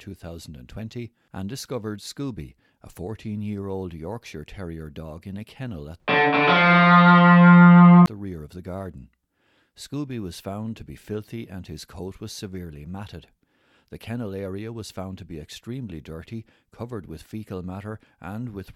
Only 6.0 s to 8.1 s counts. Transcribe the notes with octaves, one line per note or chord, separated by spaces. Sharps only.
D3
D3
F3